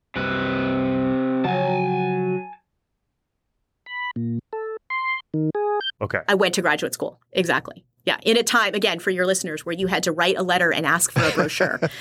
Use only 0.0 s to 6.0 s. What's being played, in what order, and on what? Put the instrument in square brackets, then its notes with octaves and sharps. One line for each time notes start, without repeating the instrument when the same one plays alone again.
[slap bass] C2 F#2 [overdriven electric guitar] C3 B4
[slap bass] C#3 F3 [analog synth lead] F#3 [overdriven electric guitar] G#5 A5
[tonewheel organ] B5
A#2
A4
C6
D#3
G#4
G6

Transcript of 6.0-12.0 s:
Okay. I went to graduate school. Exactly. Yeah, in a time again for your listeners where you had to write a letter and ask for a brochure.